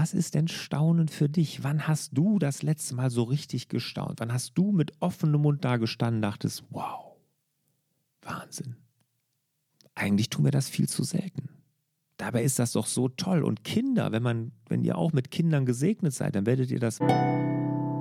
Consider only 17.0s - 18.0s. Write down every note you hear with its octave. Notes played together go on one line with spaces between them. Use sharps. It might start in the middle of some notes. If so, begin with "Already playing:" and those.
Already playing: C3 E3 G3 B3 D4
F#5